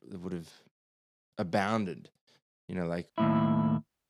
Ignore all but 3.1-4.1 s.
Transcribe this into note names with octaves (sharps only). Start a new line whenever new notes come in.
D#2 A2 E4